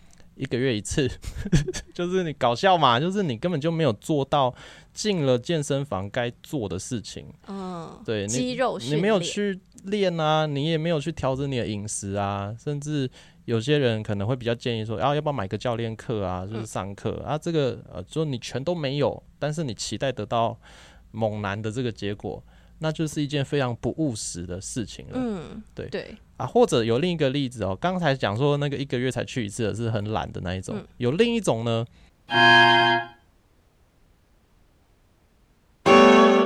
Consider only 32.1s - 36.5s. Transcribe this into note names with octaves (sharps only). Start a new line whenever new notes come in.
B2 F4 G#5 A#5 G6
G3 A3 B3 G4 C#5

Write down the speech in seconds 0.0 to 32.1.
一个月一次。就是你搞笑嘛，就是你根本就没有做到进了健身房该做的事情。嗯，对，肌肉你没有去练啊，你也没有去调整你的饮食啊，甚至。有些人可能会比较建议说，啊，要不要买个教练课啊，就是上课啊，这个呃，就你全都没有，但是你期待得到猛男的这个结果，那就是一件非常不务实的事情了。嗯，对。对。啊，或者有另一个例子哦，刚才讲说那个一个月才去一次的是很懒的那一种，有另一种呢，